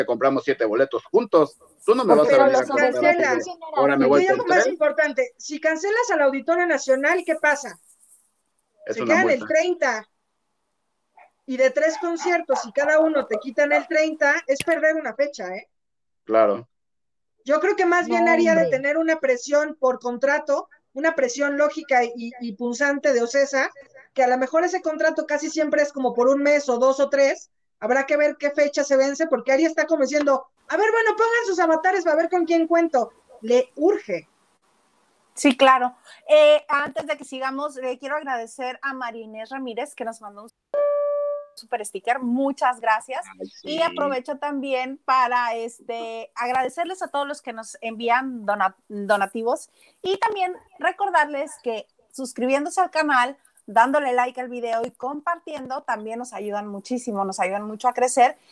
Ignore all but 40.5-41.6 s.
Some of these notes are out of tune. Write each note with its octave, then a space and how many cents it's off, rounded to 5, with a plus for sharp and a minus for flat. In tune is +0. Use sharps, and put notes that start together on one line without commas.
D5 -25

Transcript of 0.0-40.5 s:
compramos siete boletos juntos, tú no me vas a venir a comprar Ahora me voy algo más importante, si cancelas al Auditorio Nacional, ¿qué pasa? Se quedan el 30. Y de tres conciertos y cada uno te quitan el 30, es perder una fecha, ¿eh? Claro. Yo creo que más bien haría de tener una presión por contrato, una presión lógica y, y punzante de Ocesa, que a lo mejor ese contrato casi siempre es como por un mes o dos o tres, habrá que ver qué fecha se vence, porque Ari está como diciendo, a ver, bueno, pongan sus avatares para ver con quién cuento. Le urge. Sí, claro. Eh, antes de que sigamos, le quiero agradecer a Marinés Ramírez que nos mandó un